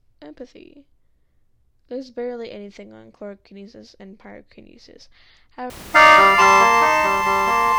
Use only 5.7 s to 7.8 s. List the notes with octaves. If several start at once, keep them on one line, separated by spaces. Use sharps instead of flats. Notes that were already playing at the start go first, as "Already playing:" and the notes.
D#4 D5 F5
G3
G3 A5 C6
A#3
D#4
G3
G3
A#3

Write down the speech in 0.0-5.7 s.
empathy. There's barely anything on chlorokinesis and pyrokinesis. Have